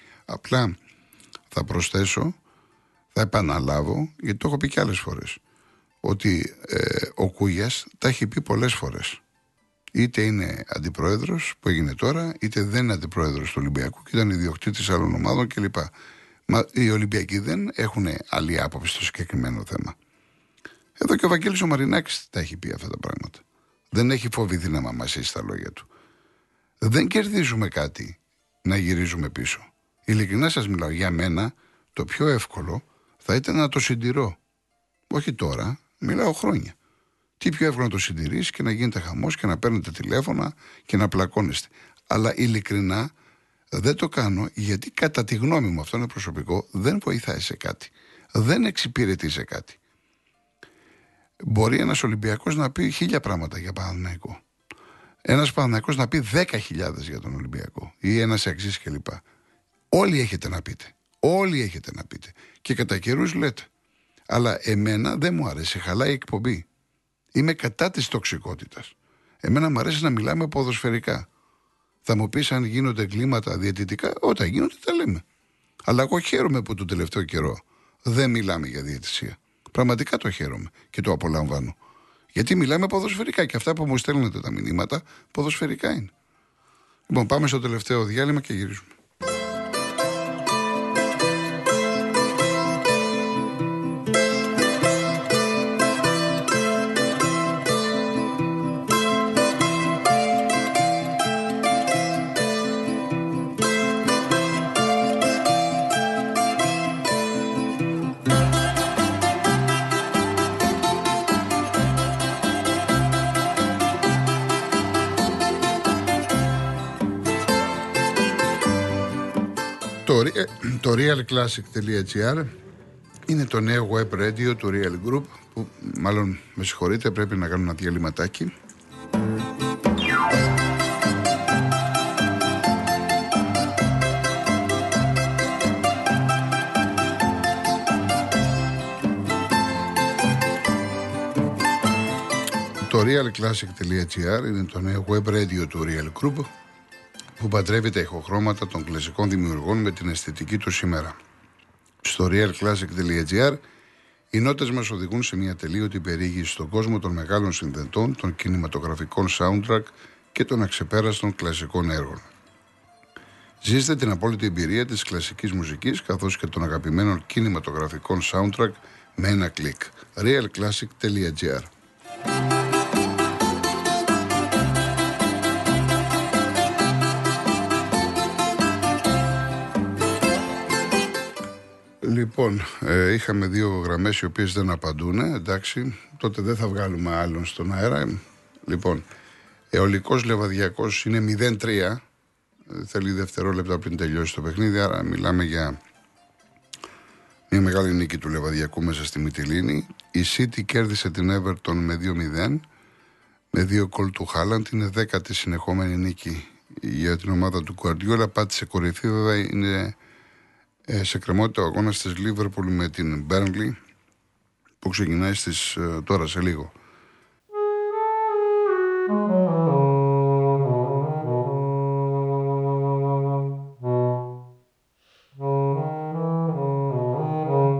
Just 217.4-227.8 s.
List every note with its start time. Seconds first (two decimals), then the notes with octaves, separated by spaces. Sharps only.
217.52 G#4
217.92 A4
218.30 G#4
218.69 F#4
219.08 G#3
219.28 F#3
219.47 E3
219.68 C#3
220.58 C#3
220.65 B2
220.85 C#3
221.04 D#3
221.23 B2
221.43 C#3
223.79 B2
225.35 C#3
225.74 D#3
226.13 E3
226.47 D#3
226.53 C#3
226.91 B2
227.14 C#3
227.18 D#3
227.44 C#3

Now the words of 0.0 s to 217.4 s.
Απλά θα προσθέσω, θα επαναλάβω, γιατί το έχω πει και άλλες φορές, ότι ε, ο Κούγιας τα έχει πει πολλές φορές. Είτε είναι αντιπρόεδρος που έγινε τώρα, είτε δεν είναι αντιπρόεδρος του Ολυμπιακού και ήταν ιδιοκτήτης άλλων ομάδων κλπ. Μα οι Ολυμπιακοί δεν έχουν άλλη άποψη στο συγκεκριμένο θέμα. Εδώ και ο Βαγγέλης ο Μαρινάκης τα έχει πει αυτά τα πράγματα. Δεν έχει φοβηθεί να μαμασίσει τα λόγια του. Δεν κερδίζουμε κάτι να γυρίζουμε πίσω. Ειλικρινά σας μιλάω, για μένα το πιο εύκολο θα ήταν να το συντηρώ. Όχι τώρα, μιλάω χρόνια. Τι πιο εύκολο να το συντηρήσει και να γίνεται χαμός και να παίρνετε τηλέφωνα και να πλακώνεστε. Αλλά ειλικρινά δεν το κάνω γιατί κατά τη γνώμη μου, αυτό είναι προσωπικό, δεν βοηθάει σε κάτι. Δεν εξυπηρετεί σε κάτι. Μπορεί ένας Ολυμπιακός να πει χίλια πράγματα για Παναθηναϊκό. Ένας Παναθηναϊκός να πει δέκα χιλιάδες για τον Ολυμπιακό ή ένας εξής κλπ. Όλοι έχετε να πείτε. Όλοι έχετε να πείτε. Και κατά καιρούς λέτε. Αλλά εμένα δεν μου αρέσει, χαλάει η εκπομπή. Είμαι κατά της τοξικότητας. Εμένα μου αρέσει να μιλάμε ποδοσφαιρικά. Θα μου πεις αν γίνονται εγκλήματα διαιτητικά, όταν γίνονται τα λέμε. Αλλά εγώ χαίρομαι που τον τελευταίο καιρό δεν μιλάμε για διαιτησία. Πραγματικά το χαίρομαι και το απολαμβάνω. Γιατί μιλάμε ποδοσφαιρικά και αυτά που μου στέλνετε τα μηνύματα ποδοσφαιρικά είναι. Λοιπόν, πάμε στο τελευταίο διάλειμμα και γυρίζουμε. realclassic.gr είναι το νέο web radio του Real Group που μάλλον με συγχωρείτε πρέπει να κάνω ένα διαλυματάκι. Το realclassic.gr είναι το νέο web radio του Real Group που παντρεύει τα ηχοχρώματα των κλασικών δημιουργών με την αισθητική του σήμερα. Στο realclassic.gr οι νότες μας οδηγούν σε μια τελείωτη περίγηση στον κόσμο των μεγάλων συνδετών, των κινηματογραφικών soundtrack και των αξεπέραστων κλασικών έργων. Ζήστε την απόλυτη εμπειρία της κλασικής μουσικής καθώς και των αγαπημένων κινηματογραφικών soundtrack με ένα κλικ. realclassic.gr Λοιπόν, ε, είχαμε δύο γραμμές οι οποίες δεν απαντούν, εντάξει, τότε δεν θα βγάλουμε άλλον στον αέρα. Λοιπόν, αιωλικός λεβαδιακός είναι 0-3, θέλει δευτερόλεπτα πριν τελειώσει το παιχνίδι, άρα μιλάμε για μια μεγάλη νίκη του Λεβαδιακού μέσα στη Μυτιλίνη. Η City κέρδισε την Everton με 2-0, με δύο κολ του Χάλαντ, είναι δέκατη συνεχόμενη νίκη για την ομάδα του Κουαρδιόλα, πάτησε κορυφή βέβαια, είναι ε, σε κρεμότητα ο αγώνας της Λίβερπουλ με την Μπέρνλι που ξεκινάει στις, ε, τώρα σε λίγο